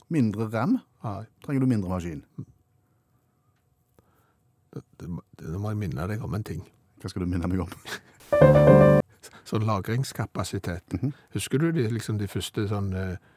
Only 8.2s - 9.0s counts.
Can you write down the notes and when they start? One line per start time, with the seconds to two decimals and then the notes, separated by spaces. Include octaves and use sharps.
8.33 D5
8.41 D2 C5
8.55 D5
8.67 D3 G3 C5
8.81 D5